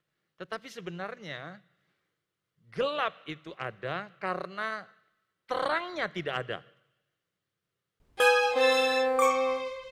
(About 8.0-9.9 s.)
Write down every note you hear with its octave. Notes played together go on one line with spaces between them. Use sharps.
B4 G#5 D#6 E6 G6 G#6
C4 C5 E6 A6
C5 C#6 D6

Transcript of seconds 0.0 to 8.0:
Tetapi sebenarnya Gelap itu ada karena terangnya tidak ada.